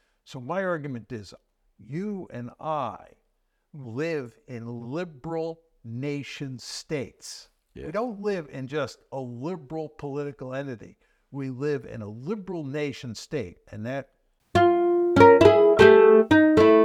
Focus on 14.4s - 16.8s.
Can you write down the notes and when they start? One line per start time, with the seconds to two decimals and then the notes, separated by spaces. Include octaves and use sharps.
14.55 F4
15.16 C#4 A#4
15.41 E4 G#4
15.79 A3 G4 G#4
16.31 D#4
16.57 A3 E4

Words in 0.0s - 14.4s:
So, my argument is you and I live in liberal nation states. We don't live in just a liberal political entity. We live in a liberal nation state, and that